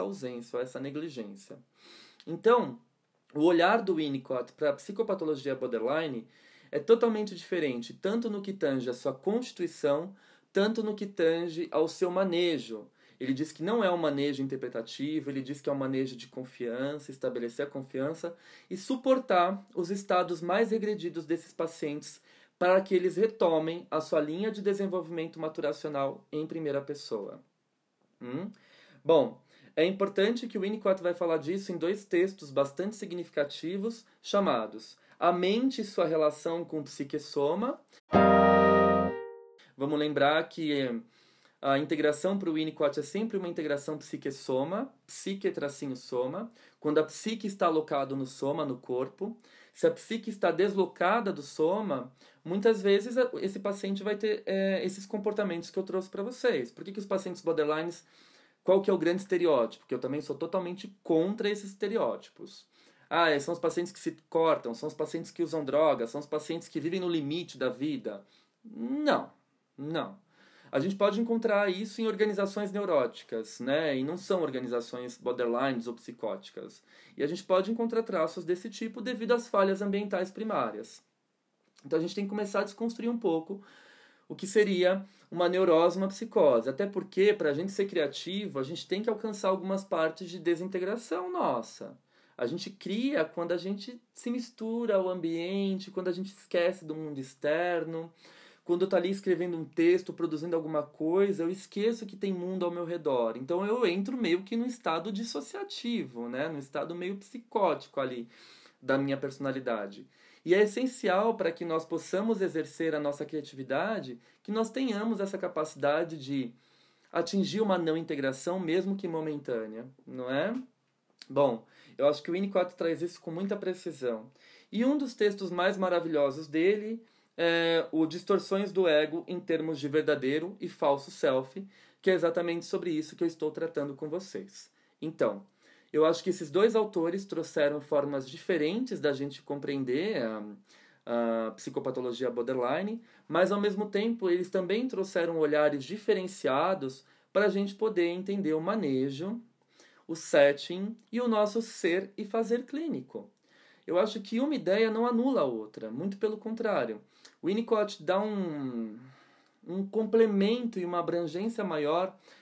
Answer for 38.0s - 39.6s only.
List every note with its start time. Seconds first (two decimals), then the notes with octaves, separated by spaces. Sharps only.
38.13 F2 G3 G4 A#4 D#5 F5